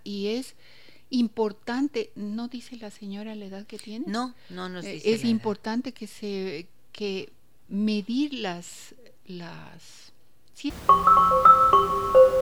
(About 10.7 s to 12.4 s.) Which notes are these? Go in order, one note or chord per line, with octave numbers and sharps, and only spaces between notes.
G4 C#6
E6
C#6
C5
E6
G4 C#6
C5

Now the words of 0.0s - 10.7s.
y es importante, ¿no dice la señora la edad que tiene? No, no nos eh, dice. Es importante que se que medir las las si